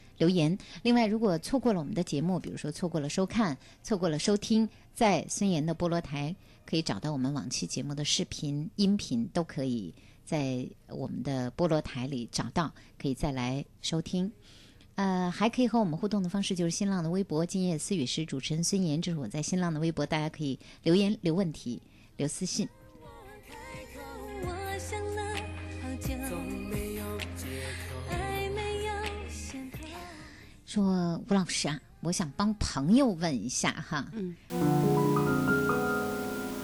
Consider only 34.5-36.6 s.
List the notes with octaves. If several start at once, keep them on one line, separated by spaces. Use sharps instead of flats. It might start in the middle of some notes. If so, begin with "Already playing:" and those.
Already playing: F3 B3
D3
G#3
B5
D3
D#6
F2 F6
G#3 F6
B3 D#6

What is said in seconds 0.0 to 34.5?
留言。另外，如果错过了我们的节目，比如说错过了收看、错过了收听，在孙岩的菠萝台可以找到我们往期节目的视频、音频都可以。在我们的菠萝台里找到，可以再来收听。呃，还可以和我们互动的方式就是新浪的微博“今夜思雨时”，主持人孙岩，这是我在新浪的微博，大家可以留言、留问题、留私信。说吴老师啊，我想帮朋友问一下哈，嗯，